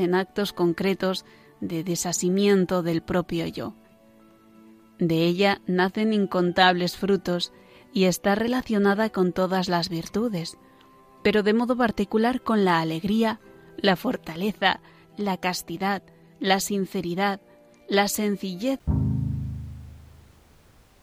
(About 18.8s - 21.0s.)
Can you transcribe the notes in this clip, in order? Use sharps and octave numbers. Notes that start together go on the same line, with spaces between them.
D#2 G#2 C3